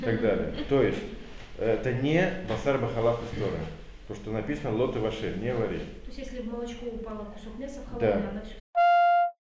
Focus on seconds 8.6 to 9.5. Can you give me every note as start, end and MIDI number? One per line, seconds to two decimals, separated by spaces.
8.77 9.26 77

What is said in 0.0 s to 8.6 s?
так далее. То есть это не басар бахалат история. То, что написано лоты ваши, не вари. То есть если в молочко упало кусок мяса в холодное, да. она все